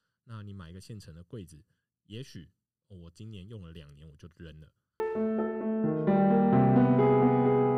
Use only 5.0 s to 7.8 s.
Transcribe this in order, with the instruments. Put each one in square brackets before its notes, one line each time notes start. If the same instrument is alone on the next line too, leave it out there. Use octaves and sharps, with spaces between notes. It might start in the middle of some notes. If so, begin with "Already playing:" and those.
Already playing: [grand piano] A4
A3
A4
A3
D#3
G3
A#3
C3
B3
G#4
B3
G#4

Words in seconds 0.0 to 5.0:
那你买一个现成的柜子，也许、哦我今年用了两年我就扔了，